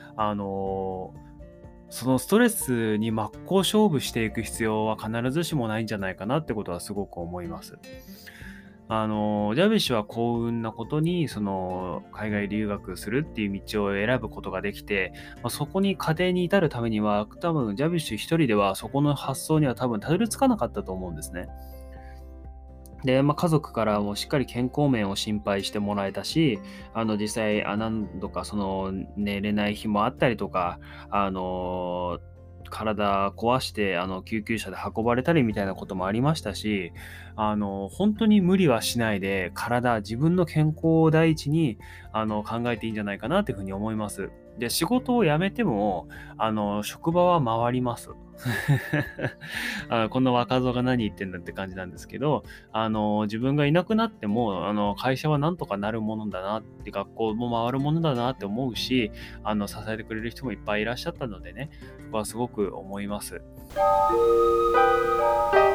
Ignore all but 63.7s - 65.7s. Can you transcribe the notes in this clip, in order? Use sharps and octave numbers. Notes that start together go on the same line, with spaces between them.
D5 G5 A5 D#6
F4 A#4
B4 G5
D5 G#5 A#5
G4 D#5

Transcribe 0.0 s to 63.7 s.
あのそのストレスに真っ向勝負していく必要は必ずしもないんじゃないかなってことはすごく思います。あの、ジャビッシュは幸運なことに、その、海外留学するっていう道を選ぶことができて、まあ、そこに家庭に至るためには、多分、ジャビッシュ一人ではそこの発想には多分たどり着かなかったと思うんですね。で、まあ、家族からもしっかり健康面を心配してもらえたし、あの、実際、何度かその、寝れない日もあったりとか、あの、体壊してあの救急車で運ばれたりみたいなこともありましたしあの本当に無理はしないで体自分の健康を第一にあの考えていいんじゃないかなというふうに思います。で仕事を辞めてもあの職場は回ります。あこんな若造が何言ってんだって感じなんですけど、あの、自分がいなくなっても、あの、会社はなんとかなるものだなって、学校も回るものだなって思うし、あの、支えてくれる人もいっぱいいらっしゃったのでね、そこはすごく思います。